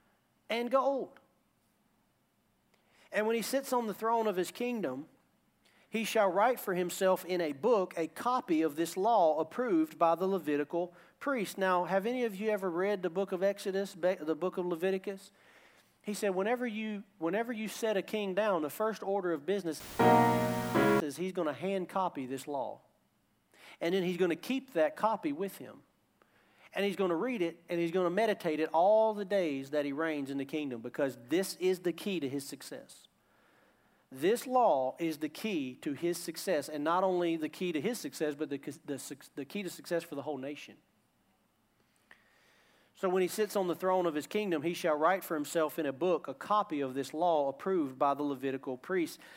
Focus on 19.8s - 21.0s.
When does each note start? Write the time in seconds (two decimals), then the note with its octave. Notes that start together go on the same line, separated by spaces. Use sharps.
19.99 B2 F#3 A#3 D#4 A#4
20.75 C#3 G#3 C#4 E4